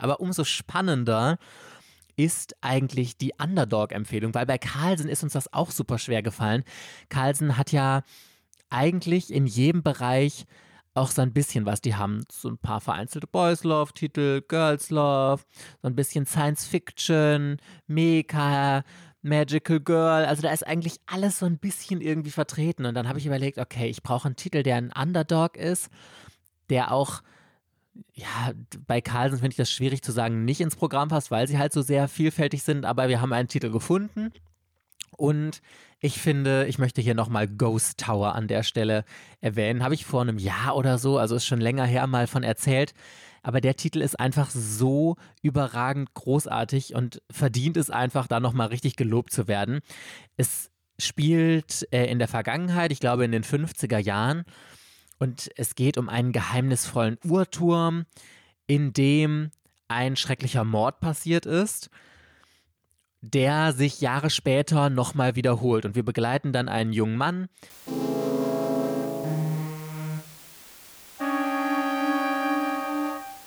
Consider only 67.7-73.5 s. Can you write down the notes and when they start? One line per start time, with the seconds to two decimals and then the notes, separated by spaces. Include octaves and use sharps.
67.88 C#3 E3 A3 C4
69.24 D#3
71.20 C#4 D4 C#5 D#5 G5